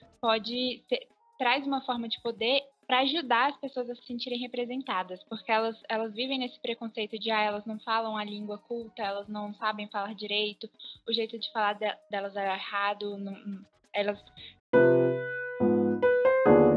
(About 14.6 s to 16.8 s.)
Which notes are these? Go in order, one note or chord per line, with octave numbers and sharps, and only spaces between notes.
C3 F3 C4 B4
G#2 F3 B3
B4
C5
D#2 D3 F3 B3 D4 G#4